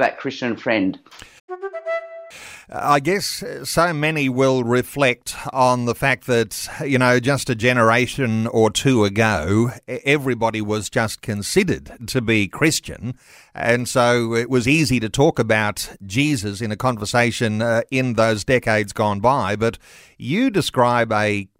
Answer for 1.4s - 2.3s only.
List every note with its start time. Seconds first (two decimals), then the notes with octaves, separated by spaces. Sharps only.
1.49 F#4
1.61 G4
1.73 E5
1.85 E5